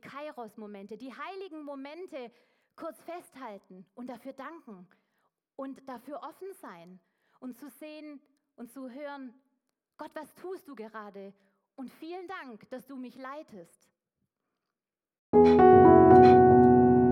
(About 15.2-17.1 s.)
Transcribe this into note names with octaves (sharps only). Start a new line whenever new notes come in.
E2 G#4
F#4
F#1
E4
B2 F#4
B2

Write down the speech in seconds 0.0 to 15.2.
Kairos-Momente, die heiligen Momente kurz festhalten und dafür danken und dafür offen sein und zu sehen und zu hören, Gott, was tust du gerade? Und vielen Dank, dass du mich leitest.